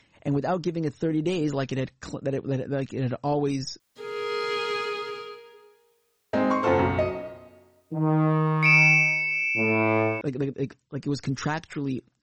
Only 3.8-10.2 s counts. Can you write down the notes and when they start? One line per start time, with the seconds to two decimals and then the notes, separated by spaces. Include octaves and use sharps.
4.01 G#4 A#4
6.33 G#3 C4 D#4
6.50 C6 C#6
6.63 F#2 C#3 F4 F#4 A4 C5
6.77 B1 F#2
6.99 D#5
7.93 D#3
8.63 C#7 D7 E7
9.57 A2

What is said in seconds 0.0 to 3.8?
and without giving it 30 days, like it had that it, like it had always